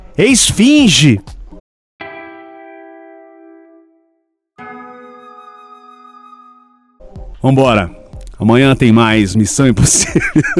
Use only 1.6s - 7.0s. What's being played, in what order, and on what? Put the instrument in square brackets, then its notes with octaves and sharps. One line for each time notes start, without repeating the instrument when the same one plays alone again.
[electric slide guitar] E4 G4
[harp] B3 [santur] G#4 F#5 [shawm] D#6